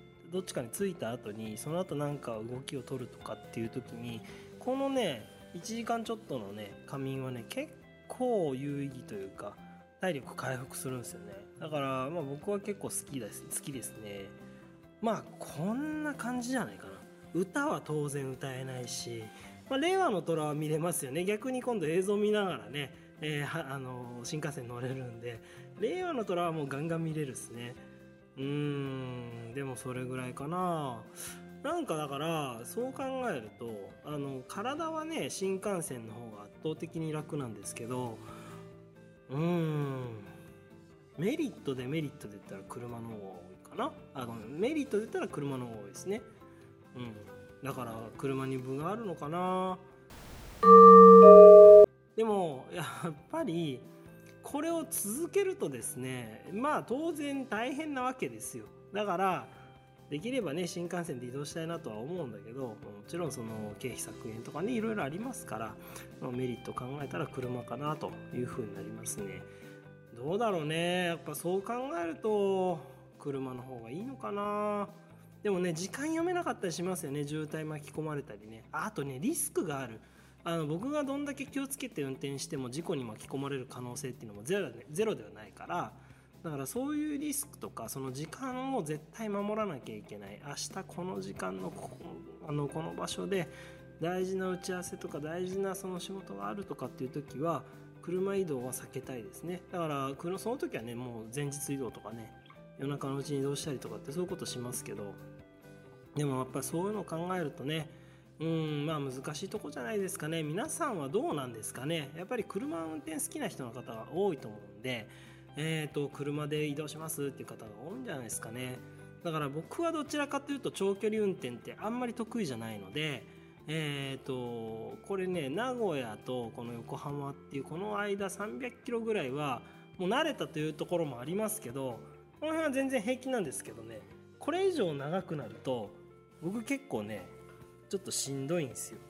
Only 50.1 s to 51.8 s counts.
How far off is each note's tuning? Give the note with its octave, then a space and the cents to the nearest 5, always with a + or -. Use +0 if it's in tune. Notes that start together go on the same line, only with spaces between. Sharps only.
F#3 +45 A#4 -30 D6 +0
G#4 +5 D#5 +0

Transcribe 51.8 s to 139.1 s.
でもやっぱりこれを続けるとですねまあ当然大変なわけですよ。だからできればね新幹線で移動したいなとは思うんだけどもちろんその経費削減とかねいろいろありますから、ま、メリット考えたら車かなというふうになりますね。どうだろうね。やっぱそう考えると車の方がいいのかな。でもね時間読めなかったりしますよね渋滞巻き込まれたりね。あとねリスクがある。あの僕がどんだけ気をつけて運転しても事故に巻き込まれる可能性っていうのもゼロでゼロではないから。だからそういうリスクとかその時間を絶対守らなきゃいけない。明日この時間のこあのこの場所で大事な打ち合わせとか大事なその仕事があるとかっていう時は車移動は避けたいですね。だからその時はねもう前日移動とかね夜中のうちに移動したりとかってそういうことしますけどでもやっぱりそういうのを考えるとねうんまあ難しいとこじゃないですかね。皆さんはどうなんですかね。やっぱり車運転好きな人の方が多いと思うんでえーと、車で移動しますっていう方が多いんじゃないですかね。だから僕はどちらかというと長距離運転ってあんまり得意じゃないので えーとこれね名古屋とこの横浜っていうこの間300キロぐらいは もう慣れたというところもありますけどこの辺は全然平気なんですけどね。これ以上長くなると僕結構ねちょっとしんどいんですよ。